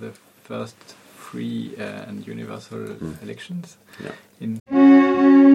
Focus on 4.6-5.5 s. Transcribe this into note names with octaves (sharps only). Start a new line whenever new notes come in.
C#4 F#4
C#4